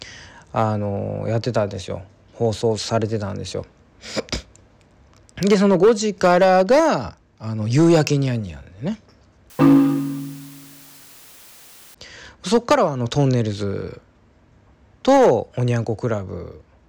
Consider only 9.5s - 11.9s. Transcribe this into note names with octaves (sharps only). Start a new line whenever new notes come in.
D3 A#3 C#4 E4 D6